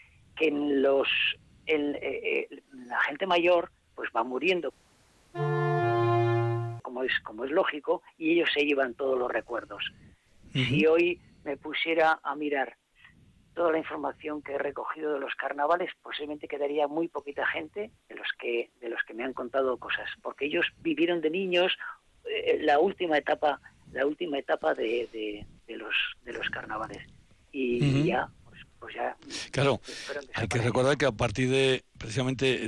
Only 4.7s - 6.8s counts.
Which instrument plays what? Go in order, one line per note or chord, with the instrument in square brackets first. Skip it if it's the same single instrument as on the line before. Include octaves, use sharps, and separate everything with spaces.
[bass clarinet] D3 [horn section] F4
[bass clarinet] A#2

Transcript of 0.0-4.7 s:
que en los, en, eh, la gente mayor pues va muriendo,